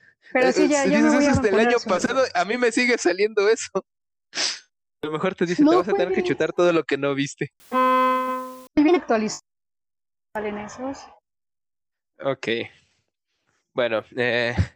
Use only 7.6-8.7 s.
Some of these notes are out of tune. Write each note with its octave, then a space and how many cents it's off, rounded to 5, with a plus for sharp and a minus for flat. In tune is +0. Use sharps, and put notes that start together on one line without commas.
C4 -35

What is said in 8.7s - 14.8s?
Bien actualizado. ¿Valen esos? Ok. Bueno, eh,